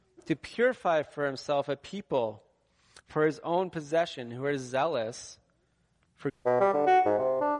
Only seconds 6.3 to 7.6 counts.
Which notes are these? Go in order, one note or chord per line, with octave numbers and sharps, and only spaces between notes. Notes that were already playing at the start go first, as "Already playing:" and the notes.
B2
G3
D3
F#4
G#2
C3
D4